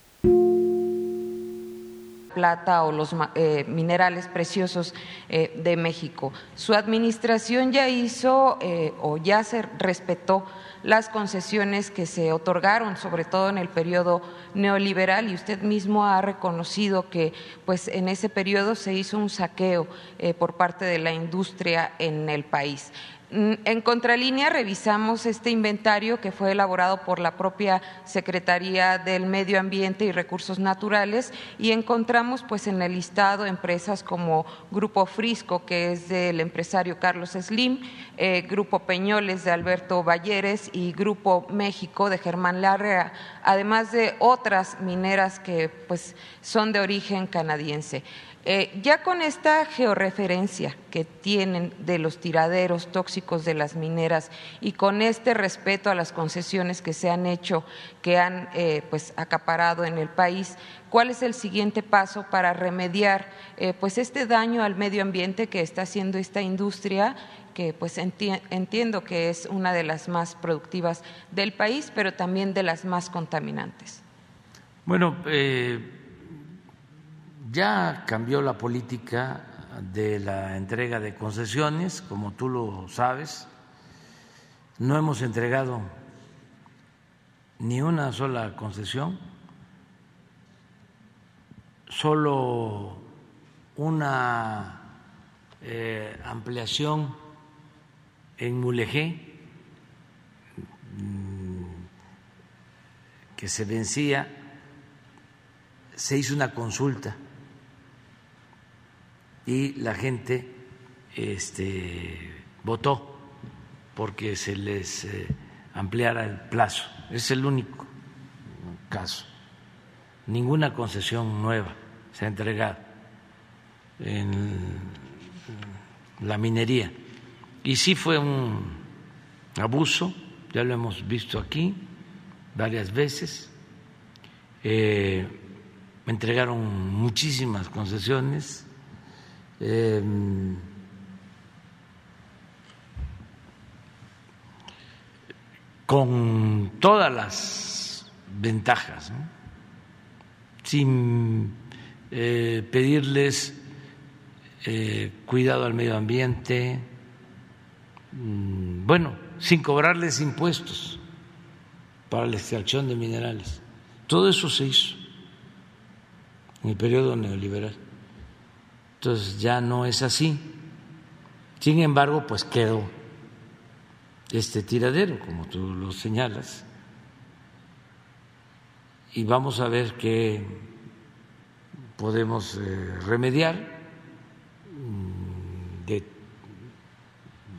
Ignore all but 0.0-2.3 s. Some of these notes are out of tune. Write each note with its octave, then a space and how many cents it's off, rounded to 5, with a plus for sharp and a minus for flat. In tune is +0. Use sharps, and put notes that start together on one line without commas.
A3 +15 F4 +30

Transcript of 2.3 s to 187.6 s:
plata o los minerales preciosos de México. Su administración ya hizo o ya se respetó las concesiones que se otorgaron, sobre todo en el periodo neoliberal, y usted mismo ha reconocido que pues, en ese periodo se hizo un saqueo eh, por parte de la industria en el país. Mm, en contralínea revisamos este inventario que fue elaborado por la propia Secretaría del Medio Ambiente y Recursos Naturales y encontramos pues en el listado empresas como Grupo Frisco, que es del empresario Carlos Slim, eh, Grupo Peñoles de Alberto Valleres y Grupo México de Germán Larrea, además de otras mineras que pues son de origen canadiense. Eh, ya con esta georreferencia que tienen de los tiraderos tóxicos de las mineras y con este respeto a las concesiones que se han hecho, que han eh, pues acaparado en el país, ¿cuál es el siguiente paso para remediar eh, pues este daño al medio ambiente que está haciendo esta industria? que pues entiendo que es una de las más productivas del país, pero también de las más contaminantes. Bueno, ya cambió la política de la entrega de concesiones, como tú lo sabes. No hemos entregado ni una sola concesión, solo una eh, ampliación en Mulegé mm, que se vencía, se hizo una consulta y la gente este, votó porque se les eh, ampliara el plazo. Es el único caso. Ninguna concesión nueva se ha entregado en la minería. Y sí fue un abuso, ya lo hemos visto aquí varias veces. Eh, me entregaron muchísimas concesiones Em, con todas las ventajas, sin eh, pedirles eh, cuidado al medio ambiente, mm, bueno, sin cobrarles impuestos para la extracción de minerales. Todo eso se hizo en el periodo neoliberal. Entonces ya no es así. Sin embargo, pues quedó este tiradero, como tú lo señalas, y vamos a ver qué podemos eh, remediar mm, de